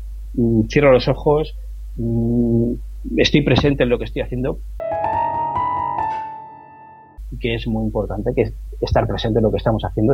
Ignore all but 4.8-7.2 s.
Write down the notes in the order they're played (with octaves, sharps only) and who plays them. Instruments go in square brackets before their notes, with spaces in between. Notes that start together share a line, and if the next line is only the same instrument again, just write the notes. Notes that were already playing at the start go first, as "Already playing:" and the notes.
Already playing: [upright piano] D#5 E5
G#5
A5
A#5
A#5
B5
A#5
A5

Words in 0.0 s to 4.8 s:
cierro los ojos, mm, estoy presente en lo que estoy haciendo,